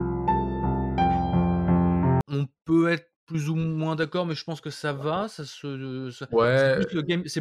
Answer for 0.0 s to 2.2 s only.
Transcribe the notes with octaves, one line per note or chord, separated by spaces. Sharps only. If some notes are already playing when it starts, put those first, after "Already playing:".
Already playing: C2 F3
C2 A5
C2
F2 G5
F2
F2
C3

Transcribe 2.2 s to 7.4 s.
on peut être plus ou moins d'accord, mais je pense que ça va. Ça se, ça- Ouais. c'est plus le game, c'est